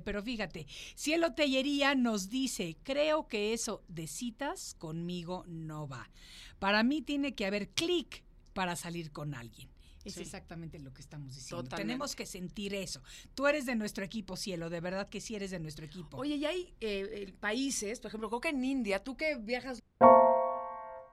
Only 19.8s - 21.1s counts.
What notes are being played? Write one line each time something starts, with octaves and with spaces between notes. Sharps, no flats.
C5 E5 F5 A5 A#5 C#6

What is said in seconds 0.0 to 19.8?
Pero fíjate, Cielo Tellería nos dice, creo que eso de citas conmigo no va. Para mí tiene que haber clic para salir con alguien. Es Sí. exactamente lo que estamos diciendo. Totalmente. Tenemos que sentir eso. Tú eres de nuestro equipo, Cielo, de verdad que sí eres de nuestro equipo. Oye, y hay eh, eh, países, por ejemplo, creo que en India, tú que viajas